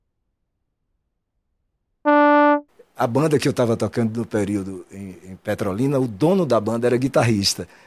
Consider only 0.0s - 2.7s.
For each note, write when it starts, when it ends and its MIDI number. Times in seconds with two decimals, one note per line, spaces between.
2.06 2.54 62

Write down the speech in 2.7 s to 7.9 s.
a banda que eu estava tocando no período em, em, Petrolina, o dono da banda era guitarrista.